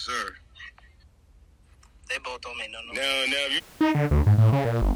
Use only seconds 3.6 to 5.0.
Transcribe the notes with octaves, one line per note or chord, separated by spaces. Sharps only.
D#4
D3
D2
G#2
A2
C#3
A#2
G1